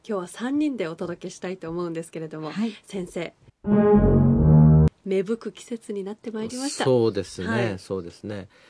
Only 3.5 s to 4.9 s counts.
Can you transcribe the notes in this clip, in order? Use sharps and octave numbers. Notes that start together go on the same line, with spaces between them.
G#3
F#1
D#2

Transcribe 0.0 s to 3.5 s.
今日は3人でお届けしたいと思うんですけれども、はい、先生